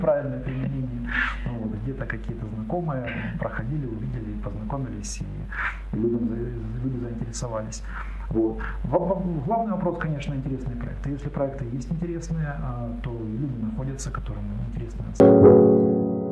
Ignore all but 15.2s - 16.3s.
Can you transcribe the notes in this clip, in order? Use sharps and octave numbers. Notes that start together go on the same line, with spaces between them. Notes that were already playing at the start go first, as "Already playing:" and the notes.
Already playing: A2 F#3 C#4 G#4 B4
A2 F#3 C#4 G#4 B4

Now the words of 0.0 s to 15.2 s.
правильное применение. Вот, где-то какие-то знакомые проходили, увидели, познакомились, и люди, заинтересовались. Вот. Главный вопрос, конечно, интересные проекты. Если проекты есть интересные, а, то люди находятся, которым интересно